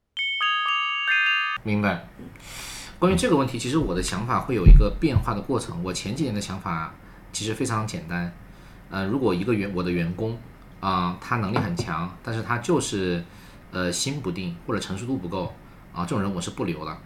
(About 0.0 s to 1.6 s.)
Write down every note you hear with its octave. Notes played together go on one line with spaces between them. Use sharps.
C#7 G7
D#6 G#6 F7
D6 F7
G6 A6 C7 D#7
F7